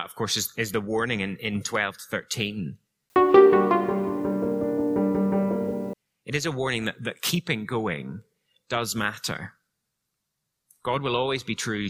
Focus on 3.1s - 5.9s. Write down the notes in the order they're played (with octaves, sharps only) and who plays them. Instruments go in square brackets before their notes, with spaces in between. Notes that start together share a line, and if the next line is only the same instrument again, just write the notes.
[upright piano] D4 [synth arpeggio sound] F#4
[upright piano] A#3 [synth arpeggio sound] G4
[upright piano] G3 [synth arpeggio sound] F#4
[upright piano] A#3 [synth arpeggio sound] F4
[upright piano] G3
D4
G3
A#3
D4
D4
G3
G3
G3
A#3
A#3